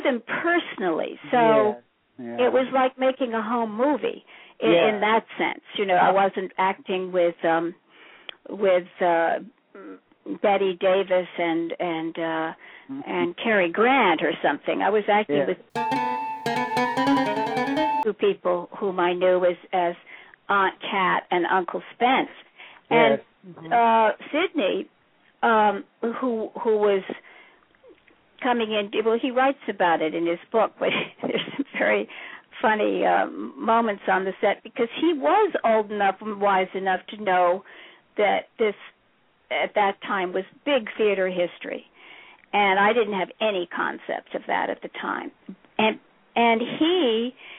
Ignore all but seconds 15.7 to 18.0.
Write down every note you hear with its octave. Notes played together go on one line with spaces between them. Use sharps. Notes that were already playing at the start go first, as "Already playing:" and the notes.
A#3 A5
C4
B3
A#3 G#5
B3 A5
A5
B3
A#5
C4 B5
C#4
B5
C4
G#3 A#5
A3 A5
A#3
G5
B3
C#4 G#5
D#4 A5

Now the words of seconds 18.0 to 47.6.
two people whom I knew as as Aunt Cat and Uncle Spence. And Yes. uh Sidney um who who was coming in well he writes about it in his book but there's some very funny um moments on the set because he was old enough and wise enough to know that this at that time was big theater history. And I didn't have any concept of that at the time. And and he